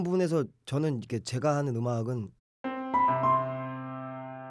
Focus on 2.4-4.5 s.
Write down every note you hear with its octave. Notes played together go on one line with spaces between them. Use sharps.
C4
B5
C3
C6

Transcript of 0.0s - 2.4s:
부분에서 저는 이렇게 제가 하는 음악은